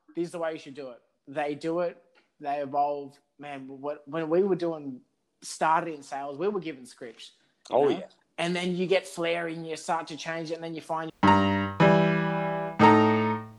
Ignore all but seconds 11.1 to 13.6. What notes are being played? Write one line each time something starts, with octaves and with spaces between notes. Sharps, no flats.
G2 A#5
E3 G3
A2 D#4 A4 A#5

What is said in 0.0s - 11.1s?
this is the way you should do it. They do it, they evolve. Man, what, when we were doing started in sales, we were given scripts. Oh, know? yeah. And then you get flair and you start to change it, and then you find